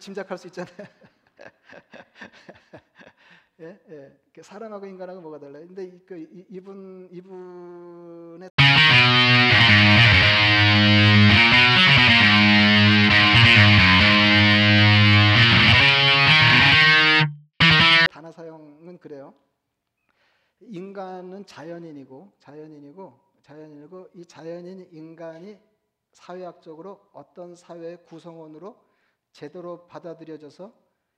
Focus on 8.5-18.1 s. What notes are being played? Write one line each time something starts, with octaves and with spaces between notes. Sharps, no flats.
C#3
D#3
B2
G#2
A#2
G#2
A#2
G#2
F#2
G#2
A#2
B2
F#3
C#3
B2
A#2
G#2
G#2
A#2
A#2
G#2
F#2
G#2
A#2
F#2
G#2
A#2
B2
C#3
D#3
A#2
B2
C#3
D#3
E3
D#3
E3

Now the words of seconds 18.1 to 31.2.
단어 사용은 그래요. 인간은 자연인이고 자연인이고 자연인이고 이 자연인 인간이 사회학적으로 어떤 사회의 구성원으로 제대로 받아들여져서